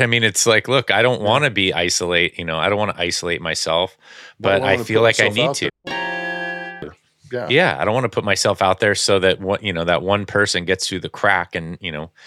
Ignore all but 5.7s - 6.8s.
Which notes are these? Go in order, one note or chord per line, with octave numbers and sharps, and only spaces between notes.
F3 E4 G4 C#5 A#5 G#6